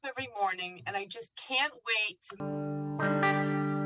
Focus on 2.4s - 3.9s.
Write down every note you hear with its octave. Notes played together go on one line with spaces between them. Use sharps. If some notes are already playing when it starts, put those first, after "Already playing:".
Already playing: D3 G3
D3 G3 D#4
G4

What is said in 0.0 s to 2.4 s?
every morning and I just can't wait to